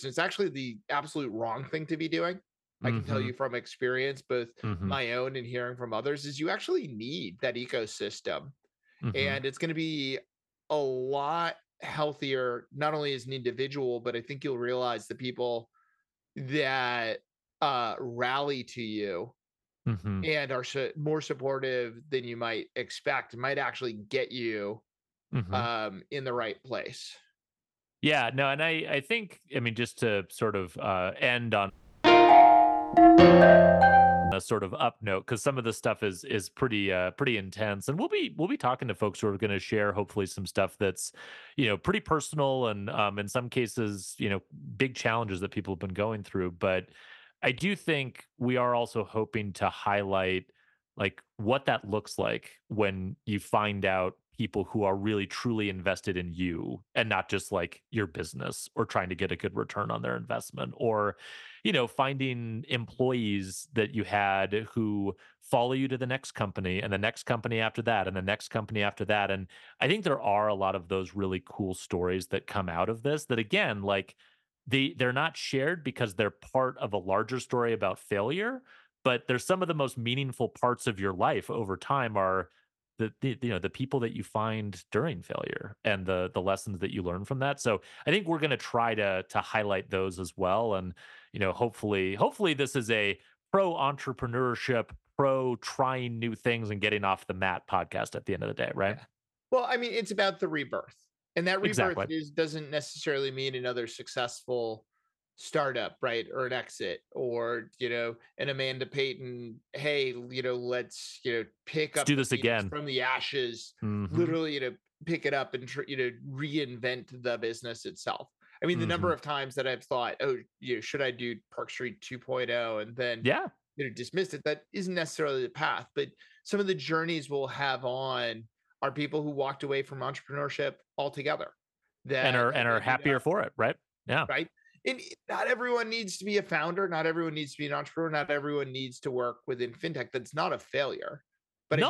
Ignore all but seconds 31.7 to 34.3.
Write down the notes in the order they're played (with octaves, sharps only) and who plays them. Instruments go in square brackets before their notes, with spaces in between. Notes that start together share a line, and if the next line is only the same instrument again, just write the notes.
[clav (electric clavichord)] D#4 F4 A#4
[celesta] F5 F#5 G#5
E4 F5
[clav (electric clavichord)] F2 C4 C#5 [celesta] F4
[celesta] D#5 E5 G6
G5 G6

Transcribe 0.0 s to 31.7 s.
And it's actually the absolute wrong thing to be doing. I can mm-hmm. tell you from experience, both mm-hmm. my own and hearing from others, is you actually need that ecosystem Mm-hmm. And it's going to be a lot healthier, not only as an individual, but I think you'll realize the people that uh, rally to you mm-hmm. and are su- more supportive than you might expect might actually get you mm-hmm. um, in the right place. Yeah, no, and I I think I mean just to sort of uh, end on